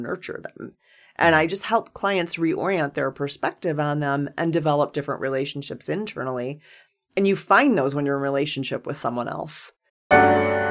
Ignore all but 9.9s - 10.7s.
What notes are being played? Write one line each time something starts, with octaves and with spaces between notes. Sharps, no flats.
G2 F#3 A3 C#4 D5 F#5